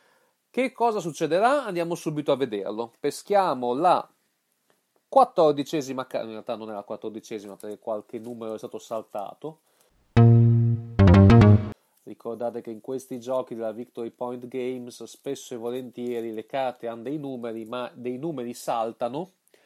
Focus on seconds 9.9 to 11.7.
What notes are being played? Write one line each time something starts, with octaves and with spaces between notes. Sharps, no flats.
A#2
G2
F2
G2
A#2
G#2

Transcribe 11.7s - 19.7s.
Ricordate che in questi giochi della Victory Point Games spesso e volentieri le carte hanno dei numeri, ma dei numeri saltano